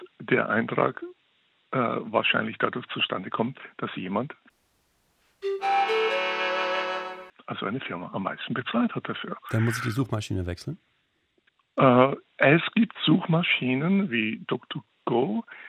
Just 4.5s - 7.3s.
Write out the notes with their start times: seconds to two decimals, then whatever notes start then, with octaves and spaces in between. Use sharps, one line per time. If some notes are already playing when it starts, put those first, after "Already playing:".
5.43 G4
5.61 E3 F#3 A3 G5
5.88 A4
6.10 C#5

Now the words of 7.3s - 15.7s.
also eine Firma, am meisten bezahlt hat dafür. Dann muss ich die Suchmaschine wechseln? Äh, es gibt Suchmaschinen wie DuckDuckGo,